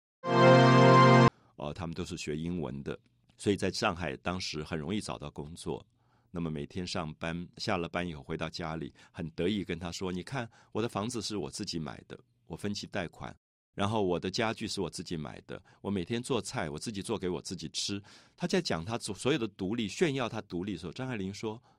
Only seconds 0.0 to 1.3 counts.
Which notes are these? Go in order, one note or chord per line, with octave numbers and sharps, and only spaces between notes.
C3 F3 A#3 C5 C6
C5 C6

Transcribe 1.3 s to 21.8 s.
呃，他们都是学英文的，所以在上海当时很容易找到工作。那么每天上班，下了班以后回到家里，很得意跟他说：“你看，我的房子是我自己买的，我分期贷款。”然后我的家具是我自己买的，我每天做菜我自己做给我自己吃。他在讲他所有的独立炫耀他独立的时候，张爱玲说，